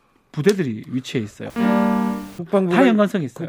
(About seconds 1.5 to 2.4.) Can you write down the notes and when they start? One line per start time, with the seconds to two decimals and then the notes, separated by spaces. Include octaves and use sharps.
1.56 A#3
1.60 G3
1.64 D4